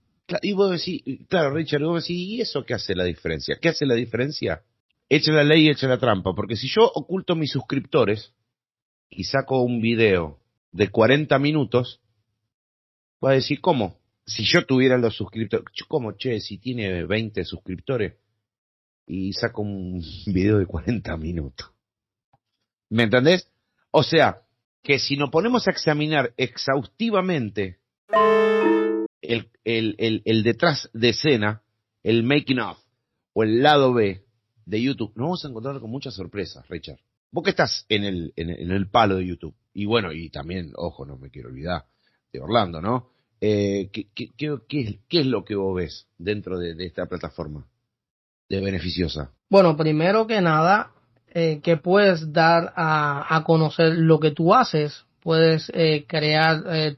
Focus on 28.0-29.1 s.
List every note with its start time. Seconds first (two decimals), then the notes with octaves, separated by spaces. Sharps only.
28.13 G#3 A4 E5 C6
28.61 E4 F4 A#5